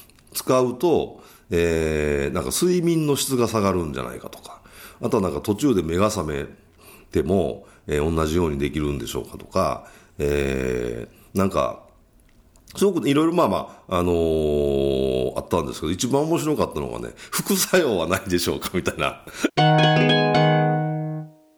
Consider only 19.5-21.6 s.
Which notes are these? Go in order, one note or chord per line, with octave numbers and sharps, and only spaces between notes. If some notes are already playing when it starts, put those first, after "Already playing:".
D#3 F#5
F#5 G#5
G#3 B3
G#5
D#3 F#5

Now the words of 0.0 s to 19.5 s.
使うと、えー、なんか睡眠の質が下がるんじゃないかとか、あとはなんか途中で目が覚めても、えー、同じようにできるんでしょうかとか、えー、なんか、すごくいろいろまあまあ、あのー、あったんですけど、一番面白かったのがね、副作用はないでしょうかみたいな